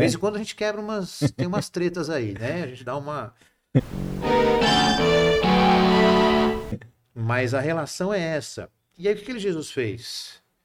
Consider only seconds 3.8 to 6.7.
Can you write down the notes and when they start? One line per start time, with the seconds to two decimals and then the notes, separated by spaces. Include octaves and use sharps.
3.90 F#1
4.23 D3 A3 B3 D#4 G4 A#4
4.63 G1 D3 F3 A3 C#4 F#5 G6 A6
4.99 E2 A4 D5
5.44 F#3 A3 F#4 G#4 B4 G5
5.88 A4 E5 B5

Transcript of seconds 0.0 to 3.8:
vez em quando a gente quebra umas. Tem umas tretas aí, né? A gente dá uma.